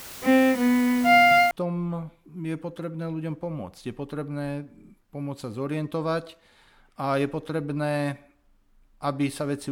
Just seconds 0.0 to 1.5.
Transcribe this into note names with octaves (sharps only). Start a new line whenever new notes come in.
C4
B3
F5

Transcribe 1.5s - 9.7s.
tom je potrebné ľuďom pomôcť. Je potrebné pomôcť sa zorientovať a je potrebné, aby sa veci